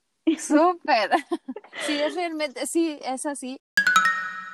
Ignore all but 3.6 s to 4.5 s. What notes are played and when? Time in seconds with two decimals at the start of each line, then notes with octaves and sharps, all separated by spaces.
3.77 G#6
3.87 F#6
3.96 E6
4.05 A#6